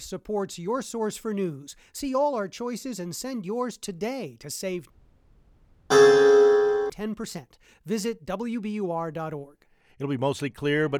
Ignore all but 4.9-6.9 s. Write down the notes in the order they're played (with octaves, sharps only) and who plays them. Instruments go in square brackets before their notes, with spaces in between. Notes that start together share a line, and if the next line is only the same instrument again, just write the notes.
[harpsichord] C#3 C4 C#4 G#4 A4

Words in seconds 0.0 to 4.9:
supports your source for news. See all our choices and send yours today to save